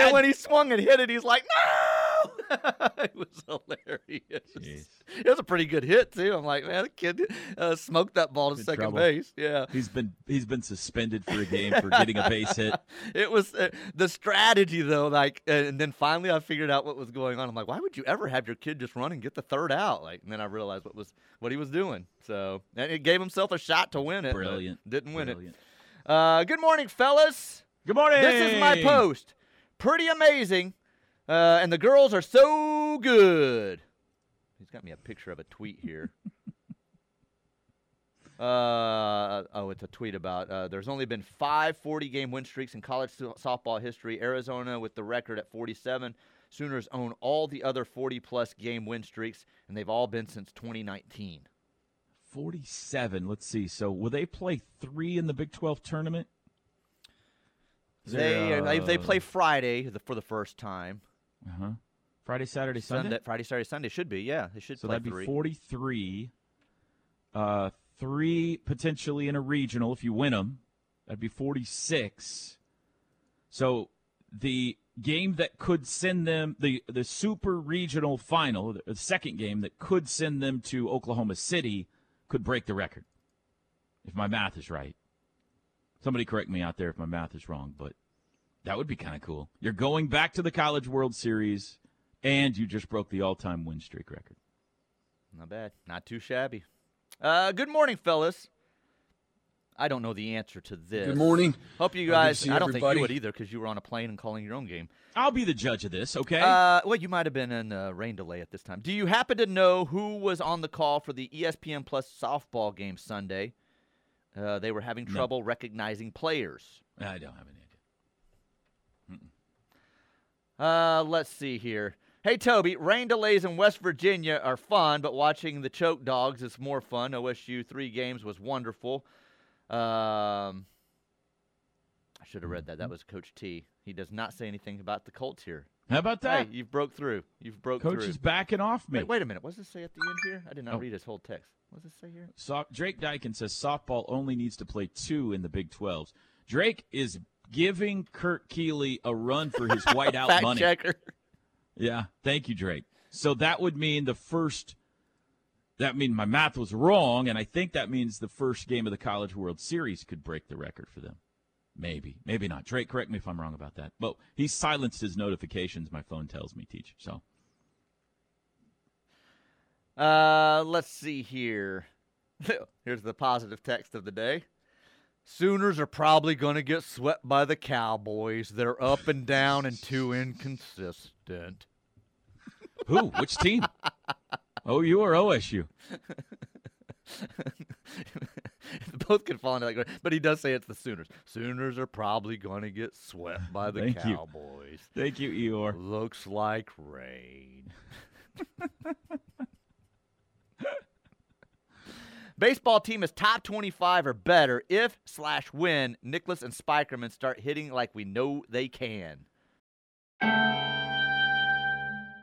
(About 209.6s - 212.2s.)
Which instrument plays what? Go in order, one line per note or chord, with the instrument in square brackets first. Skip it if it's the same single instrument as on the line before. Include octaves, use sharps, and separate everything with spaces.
[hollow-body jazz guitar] C#2 A3 F#5 [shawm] G5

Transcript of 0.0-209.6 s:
And when he swung and hit it, he's like, "No!" it was hilarious. Jeez. It was a pretty good hit too. I'm like, man, the kid uh, smoked that ball to In second trouble. base. Yeah. He's been he's been suspended for a game for getting a base hit. it was uh, the strategy though like uh, and then finally i figured out what was going on i'm like why would you ever have your kid just run and get the third out like and then i realized what was what he was doing so and he gave himself a shot to win it Brilliant. didn't win Brilliant. it uh, good morning fellas Good morning. this is my post pretty amazing uh, and the girls are so good he's got me a picture of a tweet here Uh, oh, it's a tweet about uh, there's only been five 40 game win streaks in college so- softball history. Arizona with the record at 47. Sooners own all the other 40 plus game win streaks, and they've all been since 2019. 47. Let's see. So will they play three in the Big 12 tournament? They, uh, they they uh, play Friday the, for the first time. Uh-huh. Friday, Saturday, Sunday. Sunday, Friday, Saturday, Sunday should be. Yeah, they should So play that'd be 43. Uh, three potentially in a regional if you win them. That'd be 46. So the game that could send them the the super regional final, the, the second game that could send them to Oklahoma City, could break the record. If my math is right. Somebody correct me out there if my math is wrong, but that would be kind of cool. You're going back to the College World Series, and you just broke the all-time win streak record. Not bad. Not too shabby. Uh, good morning, fellas. I don't know the answer to this. Good morning. Hope you good to guys. I don't think everybody. you would either because you were on a plane and calling your own game. I'll be the judge of this, okay? Uh, well, you might have been in a rain delay at this time. Do you happen to know who was on the call for the ESPN Plus softball game Sunday? Uh, they were having trouble recognizing players. I don't have any idea. Uh, let's see here. Hey, Toby, rain delays in West Virginia are fun, but watching the choke dogs is more fun. OSU three games was wonderful. Um, I should have read that. That was Coach T. He does not say anything about the Colts here. How about that? Hey, you've broke through. You've broke Coach through. is backing off me. Wait, wait a minute. What does it say at the end here? I did not Oh. read his whole text. What does it say here? So- Drake Dykin says softball only needs to play two in the Big 12s. Drake is giving Kurt Keeley a run for his whiteout money. checker. Yeah, thank you, Drake. So that would mean the first. That mean my math was wrong, and I think that means the first game of the College World Series could break the record for them. Maybe, maybe not. Drake, correct me if I'm wrong about that. But he silenced his notifications. My phone tells me, teacher. So Uh, let's see here. Here's the positive text of the day. Sooners are probably going to get swept by the Cowboys. They're up and down and too inconsistent. who? Which team? OU or OSU? Both could fall into that. But he does say it's the Sooners. Sooners are probably going to get swept by the Thank you. Cowboys. Thank you, Eeyore. Looks like rain. Baseball team is top 25 or better if slash when Nicklaus and Spikerman start hitting like we know they can.